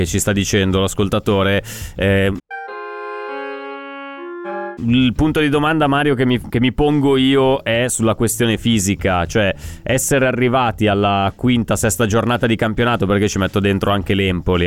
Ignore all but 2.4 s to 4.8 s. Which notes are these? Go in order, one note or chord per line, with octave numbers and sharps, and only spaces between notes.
A#4 G5
F4 G#4 C5
C#4
F4
G3 G#5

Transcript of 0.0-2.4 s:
ci sta dicendo l'ascoltatore. Eh,